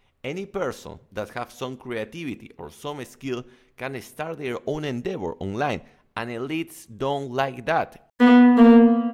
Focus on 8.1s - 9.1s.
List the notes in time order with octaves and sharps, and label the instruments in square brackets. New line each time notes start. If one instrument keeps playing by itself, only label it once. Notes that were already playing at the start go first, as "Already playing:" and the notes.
[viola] B3
A#3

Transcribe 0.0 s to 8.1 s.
any person that have some creativity or some skill can start their own endeavor online, and elites don't like that.